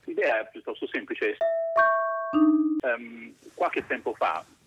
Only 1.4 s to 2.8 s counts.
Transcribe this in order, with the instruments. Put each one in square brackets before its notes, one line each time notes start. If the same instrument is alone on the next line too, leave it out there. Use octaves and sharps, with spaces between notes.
[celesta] E5
E5 C#6 G6
[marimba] D4 D#4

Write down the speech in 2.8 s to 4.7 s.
Um, qualche tempo fa,